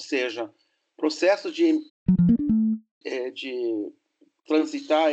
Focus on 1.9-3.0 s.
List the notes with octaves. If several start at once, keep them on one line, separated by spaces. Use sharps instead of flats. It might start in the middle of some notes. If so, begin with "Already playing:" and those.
F#3
F3
A#3
D4
A3